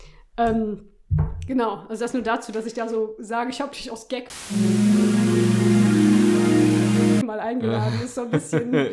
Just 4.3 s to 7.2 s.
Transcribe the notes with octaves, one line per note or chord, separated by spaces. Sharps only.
A#2 F#3 G#3
A#3
F4
D#4